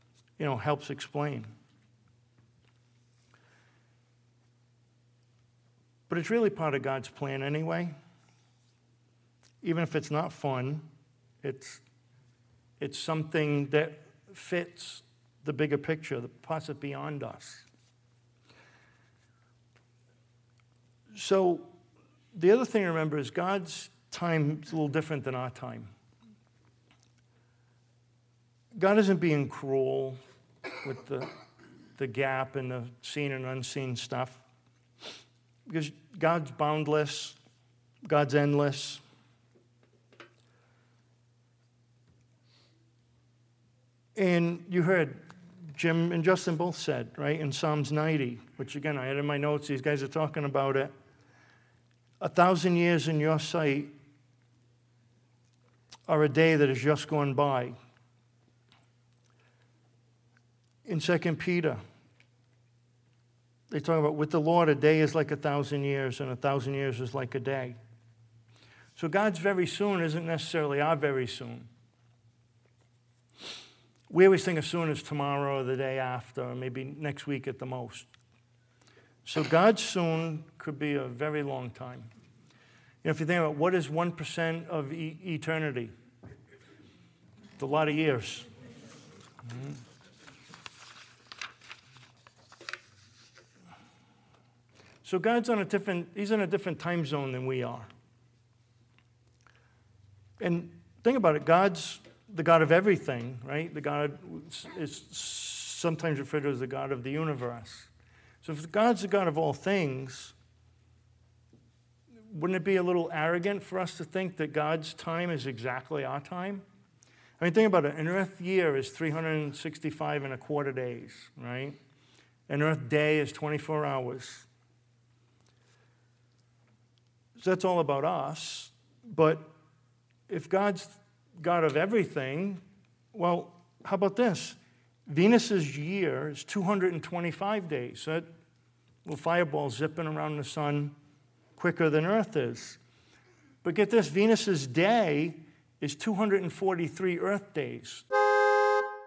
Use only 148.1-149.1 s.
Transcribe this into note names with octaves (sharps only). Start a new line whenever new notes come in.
G#4 C5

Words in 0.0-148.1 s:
you know, helps explain. But it's really part of God's plan anyway. Even if it's not fun, it's, it's something that fits the bigger picture, the that beyond us. So the other thing to remember is God's time is a little different than our time. God isn't being cruel with the, the gap and the seen and unseen stuff. Because God's boundless, God's endless. And you heard Jim and Justin both said, right, in Psalms 90, which again I had in my notes, these guys are talking about it. A thousand years in your sight are a day that has just gone by. In 2 Peter, they talk about with the Lord, a day is like a thousand years, and a thousand years is like a day. So God's very soon isn't necessarily our very soon. We always think as soon as tomorrow or the day after, or maybe next week at the most. So God's soon could be a very long time. You know, if you think about what is 1% of e- eternity, it's a lot of years. Mm-hmm. So God's on a different, he's in a different time zone than we are. And think about it, God's the God of everything, right? The God is sometimes referred to as the God of the universe. So if God's the God of all things, wouldn't it be a little arrogant for us to think that God's time is exactly our time? I mean, think about it. An Earth year is 365 and a quarter days, right? An Earth day is 24 hours. So that's all about us. But if God's God of everything, well, how about this? Venus's year is 225 days. So that little fireball zipping around the sun quicker than Earth is. But get this Venus's day is 243 Earth days.